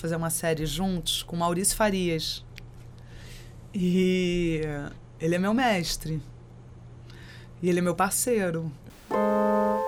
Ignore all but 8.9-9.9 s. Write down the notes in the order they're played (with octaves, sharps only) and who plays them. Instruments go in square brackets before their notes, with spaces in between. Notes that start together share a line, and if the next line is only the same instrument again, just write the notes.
[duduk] G#3 [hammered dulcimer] A4 C5